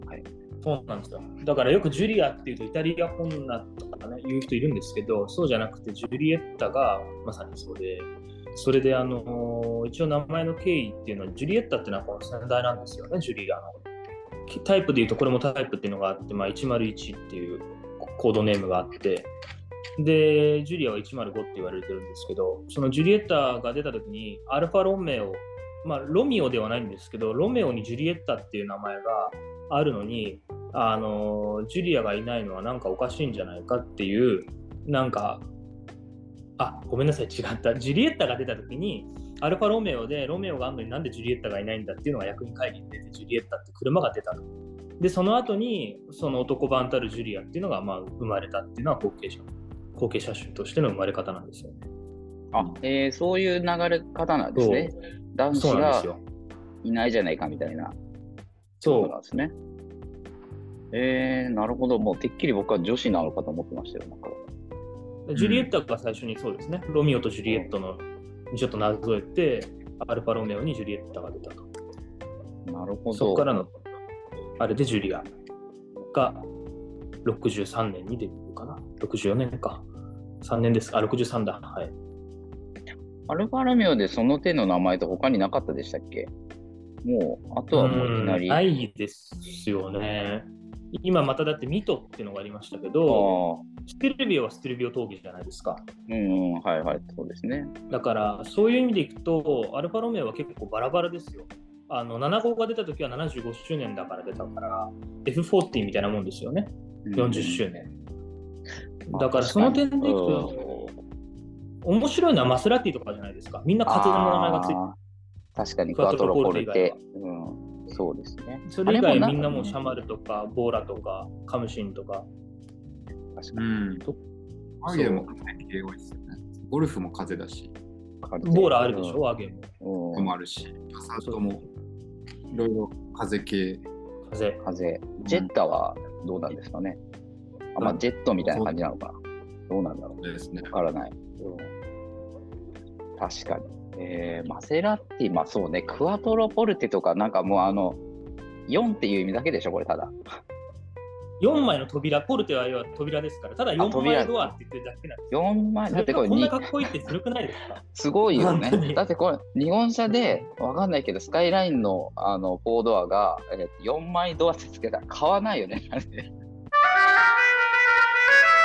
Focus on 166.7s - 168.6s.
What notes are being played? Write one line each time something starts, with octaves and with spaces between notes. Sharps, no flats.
D5
F#5
G4
G4
A#4
B4
A#4
B4
A#4
B4
A#4
B4
C#5
E5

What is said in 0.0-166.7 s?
はい。そうなんですよ。だからよくジュリアっていうとイタリア女とかね、言う人いるんですけど、そうじゃなくてジュリエッタがまさにそうで、それであの一応名前の経緯っていうのは、ジュリエッタっていうのはこの先代なんですよね、ジュリアの。タイプでいうとこれもタイプっていうのがあって、まあ、101っていう コードネームがあって、で、ジュリアは105って言われてるんですけど、そのジュリエッタが出た時に、アルファロメオ、まあ、ロミオではないんですけど、ロメオにジュリエッタっていう名前があるのに、あのジュリアがいないのはなんかおかしいんじゃないかっていうなんかあごめんなさい違った。ジュリエッタが出た時にアルファロメオでロメオがあるのになんでジュリエッタがいないんだっていうのが役員会議に出てジュリエッタって車が出たと。でその後にその男版たるジュリアっていうのがまあ生まれたっていうのは後継者後継者種としての生まれ方なんですよね。あ、えー、そういう流れ方なんですね。男子がいないじゃないかみたいな。そう。なんですね。えー、なるほど。もうてっきり僕は女子なのかと思ってましたよ。なんかジュリエッタが最初にそうですね、うん、ロミオとジュリエットのにちょっとなぞえて、アルファロメオにジュリエッタが出たと。なるほど。そこからの、あれでジュリアが 63年にデビューかな。64年か。3年です。あ、63だ。はい。アルファロメオでその手の名前と他になかったでしたっけ？もう、あとはもういきなり。ないですよね。今まただってミトっていうのがありましたけど、ステルビオはステルビオ闘技じゃないですか。うん、はいはい、そうですね。だから、そういう意味でいくと、アルファロメオは結構バラバラですよ。あの7号が出た時は75周年だから出たから、F40 みたいなもんですよね。40周年。だからその点でいくと、面白いのはマスラティとかじゃないですか。みんな風の名前がついてる。確かにクワトロポルテ。うんそうですね。それ以外みんなもシャマルとか、ボーラとか、カムシンとか。確かに。うん。アゲも風系多いですよね。ゴルフも風だし。ボーラあるでしょ、ワーゲンも。うんもあるし、パサートもいろいろ風系。風。風。ジェッタはどうなんですかね？あまあ、ジェットみたいな感じなのかな。どうなんだろう。ですね。わからない。確かに。えー、マセラッティ、まあそうね、クワトロポルテとか、なんかもうあの、4っていう意味だけでしょ、これただ。4枚の扉、ポルテは扉ですから、ただ4扉枚ドアって言ってるだけなんですよ。4枚、だってこれにこんなかっこいいってずるくないですか？すごいよね。だってこれ、日本車で、わかんないけど、スカイラインのあの4ドアが、えー、4枚ドアってつけたら買わないよね。